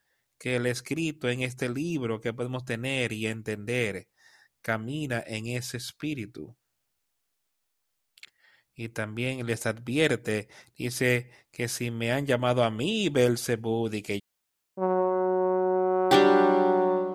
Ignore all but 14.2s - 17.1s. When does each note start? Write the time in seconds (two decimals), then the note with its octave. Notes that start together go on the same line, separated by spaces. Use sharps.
14.79 F#3
16.11 G3 D4 G4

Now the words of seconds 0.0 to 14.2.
que el escrito en este libro que podemos tener y entender. Camina en ese Espíritu y también les advierte, dice que si me han llamado a mí Belzebud y que